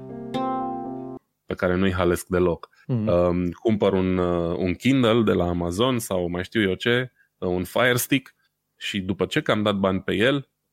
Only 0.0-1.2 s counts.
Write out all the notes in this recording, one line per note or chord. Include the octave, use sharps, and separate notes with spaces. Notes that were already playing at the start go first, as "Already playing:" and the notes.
Already playing: C3 G3
A#3
C4 F4
F4
C3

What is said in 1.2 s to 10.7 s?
pe care nu-i halesc deloc. Mm. Um, cumpăr un, uh, un Kindle de la Amazon sau mai știu eu ce, uh, un Fire Stick și după ce că am dat bani pe el,